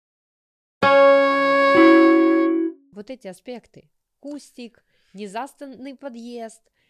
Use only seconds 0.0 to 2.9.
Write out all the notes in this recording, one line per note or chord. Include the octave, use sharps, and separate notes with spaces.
C#4 C#5
E4 F#4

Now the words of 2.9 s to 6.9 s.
вот эти аспекты. Кустик, незастанный подъезд,